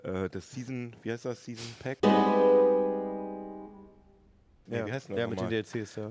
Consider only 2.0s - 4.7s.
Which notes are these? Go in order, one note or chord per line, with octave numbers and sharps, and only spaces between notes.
G3 G#3 B3 C4 D#4 B4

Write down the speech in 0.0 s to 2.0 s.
äh, das Season, wie heißt das, Season Pack?